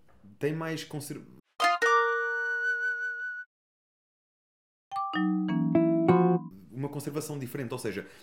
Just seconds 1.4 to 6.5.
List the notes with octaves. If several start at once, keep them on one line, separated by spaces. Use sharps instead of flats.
F4 F5 C6 D#6
A#4 D6 F#6
G5 D6
F#3 D#4
E3 A#3 C#4
E4
F3 F#4 B5 C6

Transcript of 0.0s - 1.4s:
tem mais conser